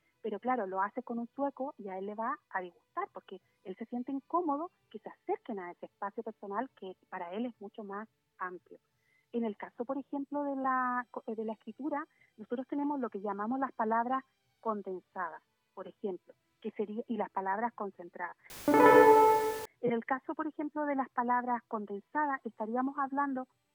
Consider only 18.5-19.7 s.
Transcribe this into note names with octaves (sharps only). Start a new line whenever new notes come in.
D4
A4
B4
A4